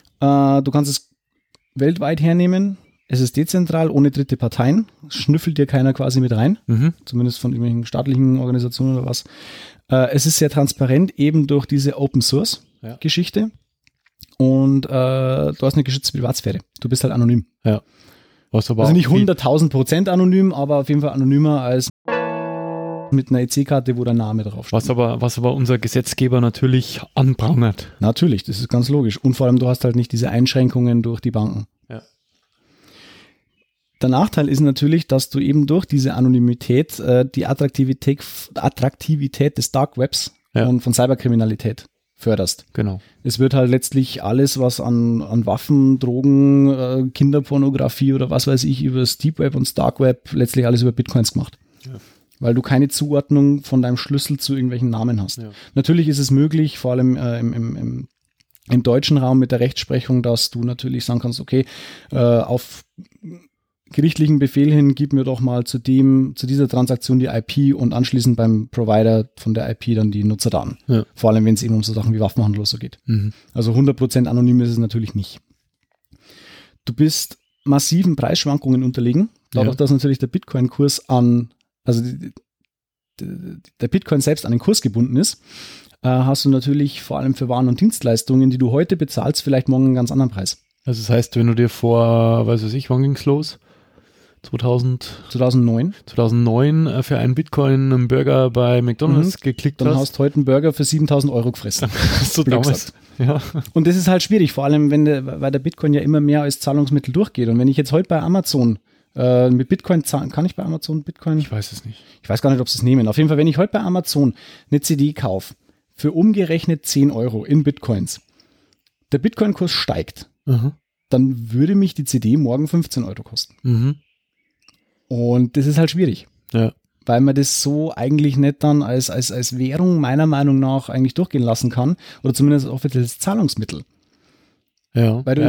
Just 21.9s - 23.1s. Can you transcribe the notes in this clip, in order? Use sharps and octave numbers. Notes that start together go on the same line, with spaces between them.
E3 A#3 B4 C#5 A5